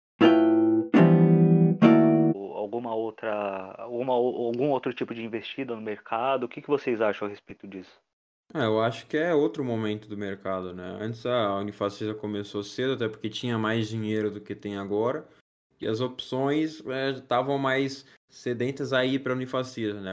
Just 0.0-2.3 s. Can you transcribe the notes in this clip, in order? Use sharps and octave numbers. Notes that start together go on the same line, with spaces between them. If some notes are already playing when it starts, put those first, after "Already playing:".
A2 E4 F4 G#4 B4 G5
E3 F3 G3 A#3 B3 D4
D#3 A3 A#3 E4 F#4 D5